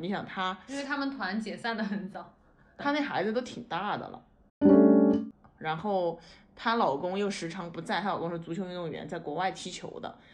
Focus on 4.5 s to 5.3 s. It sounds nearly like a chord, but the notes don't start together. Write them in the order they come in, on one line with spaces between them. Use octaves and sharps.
D4 G3 C#4 A3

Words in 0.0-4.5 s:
你想她因为他们团解散的很早，她那孩子都挺大的了，